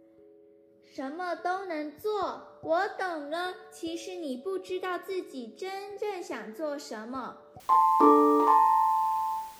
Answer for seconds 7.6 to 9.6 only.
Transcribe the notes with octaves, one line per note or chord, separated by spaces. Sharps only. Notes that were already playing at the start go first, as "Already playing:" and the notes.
A5 C6
D4 F4 A4 A#5 D6
A#5
A5 C6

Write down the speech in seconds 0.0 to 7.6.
什么都能做，我懂了。其实你不知道自己真正想做什么。